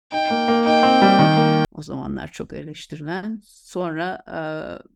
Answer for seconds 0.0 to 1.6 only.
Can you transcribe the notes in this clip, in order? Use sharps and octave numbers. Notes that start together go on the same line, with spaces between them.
D#4 G5
A#3
A#3
D#4 G5
C4
G3
D#3
A#3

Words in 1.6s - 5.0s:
O zamanlar çok eleştirilen. Sonra e,